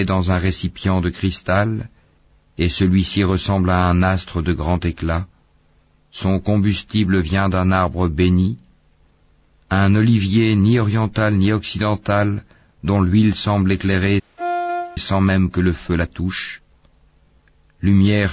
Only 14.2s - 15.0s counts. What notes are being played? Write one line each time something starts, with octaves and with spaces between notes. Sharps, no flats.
F4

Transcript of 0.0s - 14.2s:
dans un récipient de cristal, et celui-ci ressemble à un astre de grand éclat. Son combustible vient d'un arbre béni, un olivier ni oriental ni occidental, dont l'huile semble éclairer